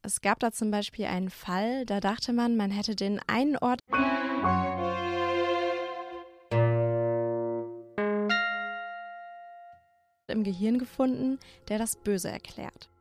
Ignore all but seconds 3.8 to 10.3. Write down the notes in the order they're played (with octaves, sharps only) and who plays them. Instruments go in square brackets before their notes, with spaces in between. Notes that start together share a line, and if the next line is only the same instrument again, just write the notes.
[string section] C4 C#4 E4 [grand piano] C#6 F#6 D#7
[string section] F#2 C#5 [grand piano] F#5 C6 C#6
[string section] F4 C5
[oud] A#2
[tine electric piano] G#3
F5 F6 A#6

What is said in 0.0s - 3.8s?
Es gab da zum Beispiel einen Fall, da dachte man, man hätte den einen Ort